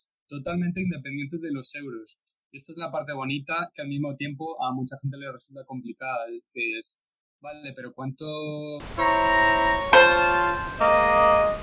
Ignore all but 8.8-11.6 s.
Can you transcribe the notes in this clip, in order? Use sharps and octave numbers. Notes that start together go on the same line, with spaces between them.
E4 C5 C#5 A#5
F4 C5 A5
G#3 A#3 D#5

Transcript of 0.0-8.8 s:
totalmente independiente de los euros esta es la parte bonita que al mismo tiempo a mucha gente le resulta complicada, que es, vale, pero ¿cuánto,